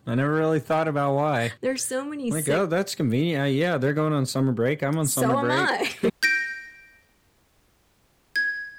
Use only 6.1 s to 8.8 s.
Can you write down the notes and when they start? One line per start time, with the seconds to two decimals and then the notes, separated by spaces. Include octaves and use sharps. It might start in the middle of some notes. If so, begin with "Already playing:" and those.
6.23 G6 A#6 D7
8.36 G#6